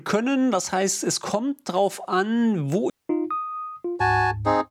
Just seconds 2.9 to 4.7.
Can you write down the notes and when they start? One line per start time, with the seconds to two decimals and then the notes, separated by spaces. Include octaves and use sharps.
3.09 D#4 F4
3.31 D#6
3.84 F4
4.00 D2 G#2 F#4 G#5 A5
4.46 C4 D#4 G#4